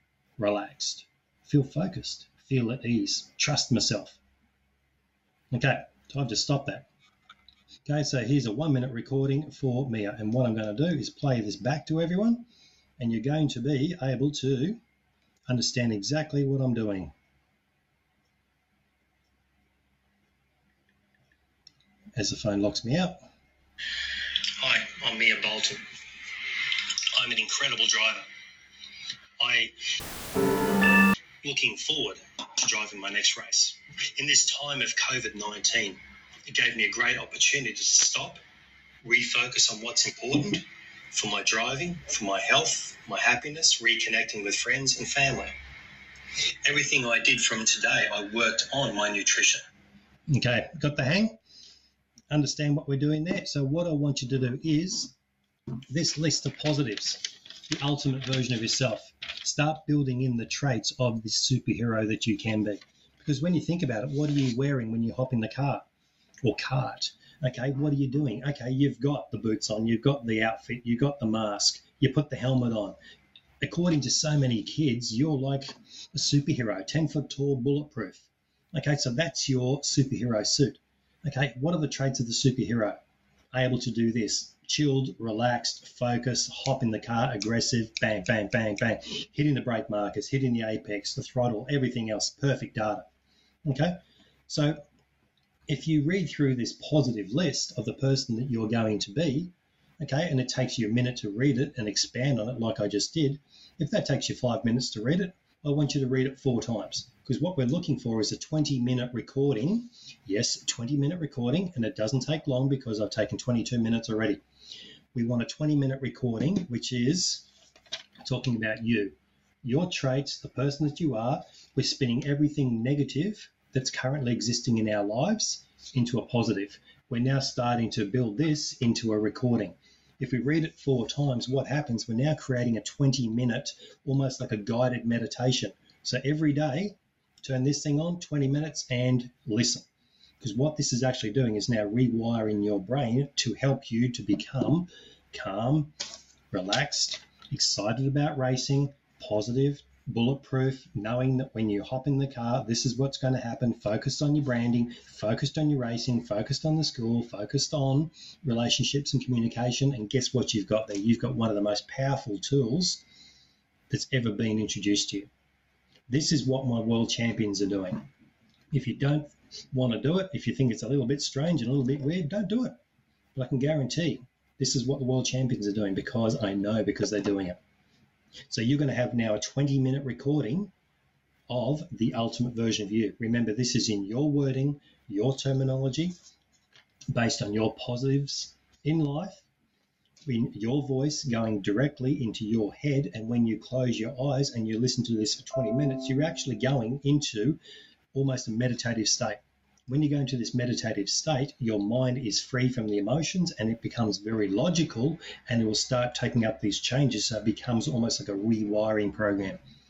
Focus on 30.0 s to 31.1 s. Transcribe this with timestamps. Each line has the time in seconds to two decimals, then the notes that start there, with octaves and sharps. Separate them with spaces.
30.34 F1 G2 C#3
30.65 G3 B4
30.82 A#4 D6 A6 E7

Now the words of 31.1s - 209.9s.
looking forward to driving my next race. In this time of COVID 19, it gave me a great opportunity to stop, refocus on what's important for my driving, for my health, my happiness, reconnecting with friends and family. Everything I did from today, I worked on my nutrition. Okay, got the hang? Understand what we're doing there? So, what I want you to do is this list of positives, the ultimate version of yourself start building in the traits of this superhero that you can be. Because when you think about it, what are you wearing when you hop in the car or cart? Okay, what are you doing? Okay, you've got the boots on, you've got the outfit, you've got the mask, you put the helmet on. According to so many kids, you're like a superhero, 10 foot tall, bulletproof. Okay, so that's your superhero suit. Okay, what are the traits of the superhero? Able to do this, chilled, relaxed, focused, hop in the car, aggressive, bang, bang, bang, bang, hitting the brake markers, hitting the apex, the throttle, everything else, perfect data. Okay, so if you read through this positive list of the person that you're going to be, okay, and it takes you a minute to read it and expand on it like I just did, if that takes you five minutes to read it, I want you to read it four times because what we're looking for is a 20 minute recording. Yes, 20 minute recording, and it doesn't take long because I've taken 22 minutes already we want a 20 minute recording, which is talking about you, your traits, the person that you are. We're spinning everything negative that's currently existing in our lives into a positive. We're now starting to build this into a recording. If we read it four times, what happens? We're now creating a 20 minute, almost like a guided meditation. So every day, turn this thing on 20 minutes and listen because what this is actually doing is now rewiring your brain to help you to become calm, relaxed, excited about racing, positive, bulletproof, knowing that when you hop in the car, this is what's going to happen. Focused on your branding, focused on your racing, focused on the school, focused on relationships and communication. And guess what you've got there? You've got one of the most powerful tools that's ever been introduced to you. This is what my world champions are doing. If you don't want to do it, if you think it's a little bit strange and a little bit weird, don't do it. But I can guarantee this is what the world champions are doing because I know because they're doing it. So you're going to have now a 20 minute recording of the ultimate version of you. Remember, this is in your wording, your terminology, based on your positives in life, in your voice going directly into your head. And when you close your eyes and you listen to this for 20 minutes, you're actually going into almost a meditative state. When you go into this meditative state, your mind is free from the emotions and it becomes very logical and it will start taking up these changes. So it becomes almost like a rewiring program.